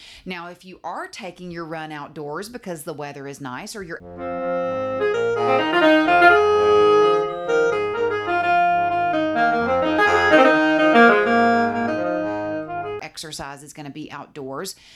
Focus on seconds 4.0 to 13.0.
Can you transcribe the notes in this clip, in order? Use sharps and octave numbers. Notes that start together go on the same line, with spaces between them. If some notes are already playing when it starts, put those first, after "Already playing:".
Already playing: F2
F3 C4
F3
G#2
F3
G#4
A#2 A#4
A#2 G#4
C4
D#3 D#4
F4
D#3 D#4
F2 F4
F4
F2 G#4
G#2
D#3
F3
F3
D#3 A#4
G#2 G#4
G#2 A#4
G#4
G#2
F4
F3 F4
G#2
D#3 F4
G#2 D#4
D#3 A#3
A#3
F2
C4
F2 D#4
G#4
F2
G#4
D#3 D#4
C4
D#4
D#3
F3 D#4
A#3
F3
G#3
G#2 A#3
G#2
A#2 A#3
D#4
F3
D#4
G#2
D#3
G#2 F4
G#4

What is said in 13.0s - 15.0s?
exercise is going to be outdoors